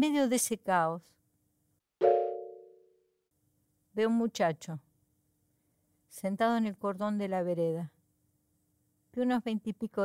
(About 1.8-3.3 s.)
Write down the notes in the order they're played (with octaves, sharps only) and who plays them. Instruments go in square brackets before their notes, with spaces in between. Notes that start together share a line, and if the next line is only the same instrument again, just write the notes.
[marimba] F#4 A4 A#4 C#5 D5 F5